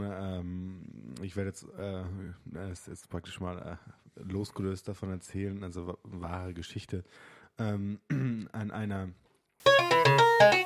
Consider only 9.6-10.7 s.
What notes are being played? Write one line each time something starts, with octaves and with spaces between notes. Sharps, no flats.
C#5
F4
E3
C#3
A#4
G#3
F#4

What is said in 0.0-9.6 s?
Ähm, ich werde jetzt, äh, ist jetzt praktisch mal äh, losgelöst davon erzählen, also wa- wahre Geschichte. Ähm, an einer